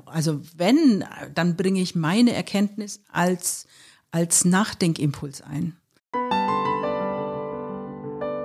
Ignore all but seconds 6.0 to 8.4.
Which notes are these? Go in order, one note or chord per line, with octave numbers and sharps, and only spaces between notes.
B3 B5
G3 A5
D3 C6
D3 B5
B3 D5
G3
D3
D3
B3
G3
D3
D3
B3 D5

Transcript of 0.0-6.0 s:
Also wenn, dann bringe ich meine Erkenntnis als, als Nachdenkimpuls ein.